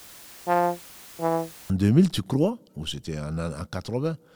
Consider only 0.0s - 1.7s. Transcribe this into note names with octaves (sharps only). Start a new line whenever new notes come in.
F3
E3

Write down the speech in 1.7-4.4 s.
2000, tu crois? Ou c'était en, en 80